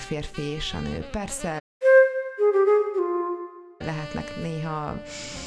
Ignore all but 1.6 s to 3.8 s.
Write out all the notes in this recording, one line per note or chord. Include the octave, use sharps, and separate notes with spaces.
C5
G#4
G4
G#4
G4
F4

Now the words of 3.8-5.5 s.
lehetnek néha